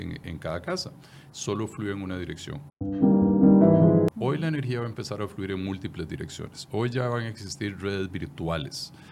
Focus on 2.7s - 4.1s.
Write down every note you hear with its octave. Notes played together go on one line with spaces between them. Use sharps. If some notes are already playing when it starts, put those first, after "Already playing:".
G2
D#3 G3 A#3
G2
D#3 G3 A#3
G#2 E3 E4
F3 G#3